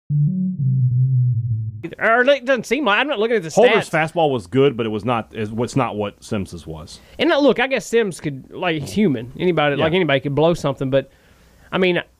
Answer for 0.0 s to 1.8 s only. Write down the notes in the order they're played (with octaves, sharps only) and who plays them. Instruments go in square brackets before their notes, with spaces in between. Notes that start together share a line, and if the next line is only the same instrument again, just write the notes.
[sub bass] D3
F#3
D3
C3
B2
B2
C3
B2
A2
A2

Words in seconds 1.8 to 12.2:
Either. Or it doesn't seem like I'm not looking at the Holder's stats. fastball was good, but it was not. What's not what Sims's was. And now, look, I guess Sims could like he's human. Anybody Yeah. like anybody could blow something, but I mean,